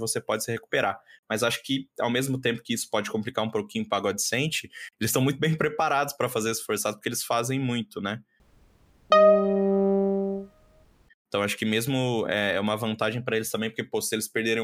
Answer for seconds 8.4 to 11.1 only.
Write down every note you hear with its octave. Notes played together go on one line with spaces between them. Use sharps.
G3 D#5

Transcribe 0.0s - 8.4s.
você pode se recuperar. Mas acho que, ao mesmo tempo que isso pode complicar um pouquinho o pagode eles estão muito bem preparados para fazer esses forçados, porque eles fazem muito, né?